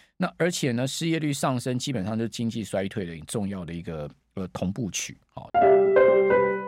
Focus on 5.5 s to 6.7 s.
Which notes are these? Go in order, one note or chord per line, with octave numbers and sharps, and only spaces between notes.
F5
G3 E5
G3
C5
G3
G3 B4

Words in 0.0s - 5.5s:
那而且呢，失业率上升，基本上就是经济衰退的重要的一个呃同步曲啊。